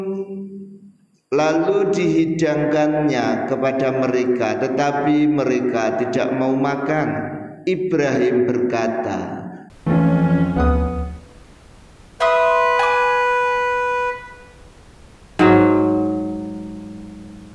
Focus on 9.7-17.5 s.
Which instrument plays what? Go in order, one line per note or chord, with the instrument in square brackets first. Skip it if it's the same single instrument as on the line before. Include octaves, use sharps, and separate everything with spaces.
[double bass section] F2 C#4 [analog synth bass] E3 [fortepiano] A3 F4
[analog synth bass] D2 [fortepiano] B3 F#5 D#6
[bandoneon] B4 [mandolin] E5 C6 D#6
[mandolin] G#5 D6
[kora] G#2 F#3